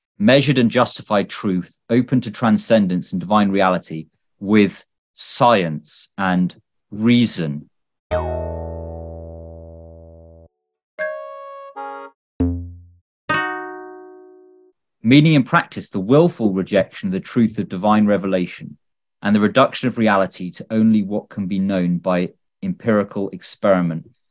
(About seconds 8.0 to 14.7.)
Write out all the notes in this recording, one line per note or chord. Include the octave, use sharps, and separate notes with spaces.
E2 F#4 A4 D#5
C#5 D#5 G6 G#6
C#4 G#4 A#4
F2
D#4 F#4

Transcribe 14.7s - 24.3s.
meaning in practice the willful rejection of the truth of divine revelation." And the reduction of reality to only what can be known by empirical experiment,